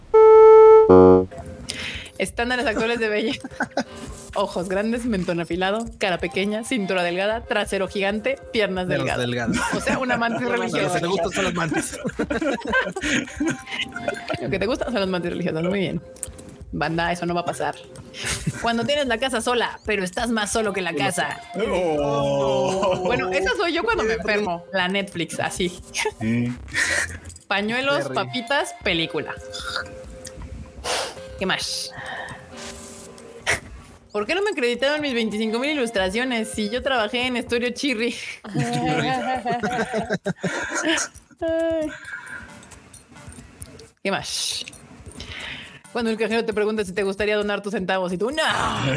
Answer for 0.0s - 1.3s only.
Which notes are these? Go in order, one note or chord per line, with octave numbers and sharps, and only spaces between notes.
A4
F#2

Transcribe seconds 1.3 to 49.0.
Estándares actuales de belleza. Ojos grandes, mentón afilado, cara pequeña, cintura delgada, trasero gigante, piernas delgadas. delgados. O sea, una mantis Lo que religiosa. te gustan son las mantis. Lo que te gusta son las mantis religiosas. Muy bien. Banda, eso no va a pasar. Cuando tienes la casa sola, pero estás más solo que la casa. Oh. Bueno, esa soy yo cuando me enfermo. La Netflix, así. Sí. Pañuelos, papitas, película. ¿Qué más? ¿Por qué no me acreditaron mis 25 mil ilustraciones si yo trabajé en Estudio Chirri? ¿Qué más? Cuando el cajero te pregunta si te gustaría donar tus centavos y tú, no,